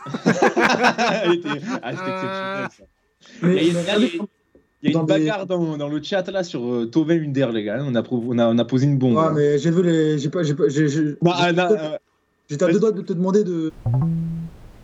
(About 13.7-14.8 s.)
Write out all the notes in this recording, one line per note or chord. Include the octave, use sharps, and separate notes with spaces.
A#2
C3
E3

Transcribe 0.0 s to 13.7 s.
ah, exceptionnel, ça. Mais, il, y a, il y a une bagarre dans, dans, le chat là sur euh, Tovin Under, les gars. On a, on, a, on a posé une bombe. Ah, mais j'ai vu les. J'ai pas. J'ai pas. Bah, euh, J'étais à deux doigts de te demander